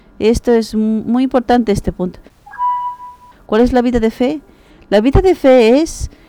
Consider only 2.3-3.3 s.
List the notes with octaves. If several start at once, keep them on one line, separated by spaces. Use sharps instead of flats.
G#5
G#6
B5